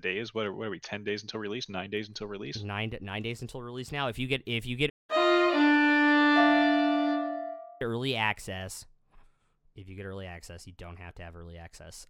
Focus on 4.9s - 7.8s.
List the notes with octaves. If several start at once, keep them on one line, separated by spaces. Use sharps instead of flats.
F4 D#5
D4 D5
E5 F5 D6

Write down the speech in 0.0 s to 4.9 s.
days. What are, what are we? Ten days until release? Nine days until release? Nine nine days until release now. If you get if you get